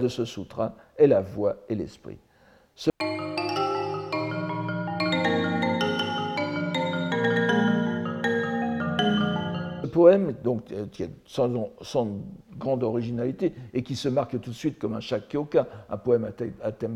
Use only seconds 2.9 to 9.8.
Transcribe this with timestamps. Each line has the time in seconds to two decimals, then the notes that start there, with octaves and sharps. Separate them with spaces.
3.00 G#2 D#4 D#5
3.19 D#3
3.38 G#2 F4 F5
3.49 G#5
3.56 D#3 G4 G5
3.75 G#2
3.94 D#3
4.12 A#2 D#4 D#5
4.31 F3
4.50 A#2
4.69 F3
4.88 G2
5.00 D#4 D#5
5.06 F3
5.12 C4 C5
5.24 G2 A#3 A#4
5.44 F3
5.62 G#2 C4 C5
5.81 D#3 G#4 G#5
5.99 G#2 G#4 G#5
6.18 D#3
6.37 G#2 D4 D5
6.56 F3
6.75 G#2 C4 C5
6.93 F3
7.12 A#2 A#3 A#4
7.24 A#3 A#4
7.30 F3
7.36 A#3 A#4
7.49 A#2 G#3 G#4
7.68 F3
7.87 G#2
8.06 D#3
8.24 G#2 A#3 A#4
8.43 D#3
8.62 F2
8.80 D3 F3
8.99 F2 G#3 G#4
9.18 D3 F3
9.36 G#2
9.55 D#3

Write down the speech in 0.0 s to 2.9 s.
de ce sutra est la voix et l'esprit. Ce